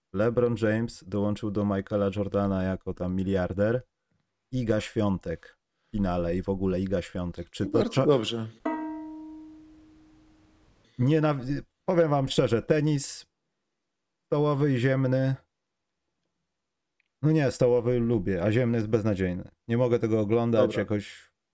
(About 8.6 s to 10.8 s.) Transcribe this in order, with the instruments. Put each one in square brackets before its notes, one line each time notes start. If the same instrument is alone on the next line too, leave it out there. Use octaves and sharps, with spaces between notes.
[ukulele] D#4 E5